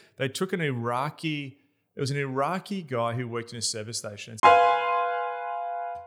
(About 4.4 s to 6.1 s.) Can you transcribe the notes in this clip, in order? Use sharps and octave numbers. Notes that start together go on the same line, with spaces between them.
B4 F5 G#5 C6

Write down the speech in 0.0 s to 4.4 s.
they took an Iraqi, it was an Iraqi guy who worked in a service station and